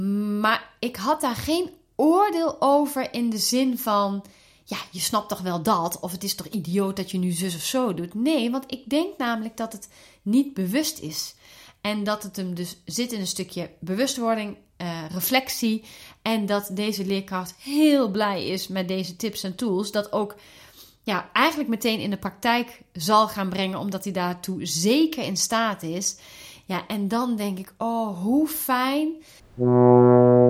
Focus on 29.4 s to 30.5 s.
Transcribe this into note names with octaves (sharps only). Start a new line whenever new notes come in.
B2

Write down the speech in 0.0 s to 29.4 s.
maar ik had daar geen oordeel over in de zin van ja, je snapt toch wel dat? Of het is toch idioot dat je nu zus of zo doet? Nee, want ik denk namelijk dat het niet bewust is. En dat het hem dus zit in een stukje bewustwording, uh, reflectie. En dat deze leerkracht heel blij is met deze tips en tools. Dat ook ja, eigenlijk meteen in de praktijk zal gaan brengen, omdat hij daartoe zeker in staat is. Ja, en dan denk ik, oh, hoe fijn